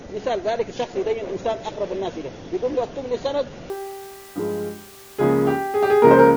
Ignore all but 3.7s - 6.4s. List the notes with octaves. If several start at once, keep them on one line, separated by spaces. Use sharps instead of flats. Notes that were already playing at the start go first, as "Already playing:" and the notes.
Already playing: G4
G2 F3 G#3
C#2 C#3 F3 A#3 G#4
G4
G#4
G4
G#4
C#2 C#3 F3 A#3 A#4
C5
A#4